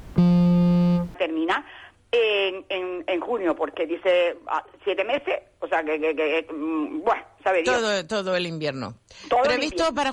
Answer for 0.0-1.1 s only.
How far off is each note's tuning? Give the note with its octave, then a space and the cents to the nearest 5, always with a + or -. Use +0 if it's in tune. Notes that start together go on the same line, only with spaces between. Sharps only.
F3 +10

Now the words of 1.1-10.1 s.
terminar en, en, en junio, porque dice ah, siete meses, o sea que, que, que, mm, bueno, sabe Dios. Todo, todo el invierno. Todo el Previsto invierno. para